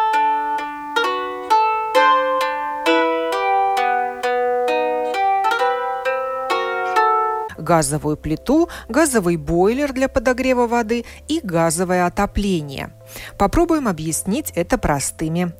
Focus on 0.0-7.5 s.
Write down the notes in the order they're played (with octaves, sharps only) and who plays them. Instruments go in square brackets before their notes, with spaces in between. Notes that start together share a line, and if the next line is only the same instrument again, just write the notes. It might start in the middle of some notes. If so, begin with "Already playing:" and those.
Already playing: [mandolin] A4
D4
D4
A#4
F#4 B4
A4
D4 C5
D4
E4 B4
G4
B3
B3
D#4
G4
A4
A#4
C4 B4
C4
F#4 A#4
A4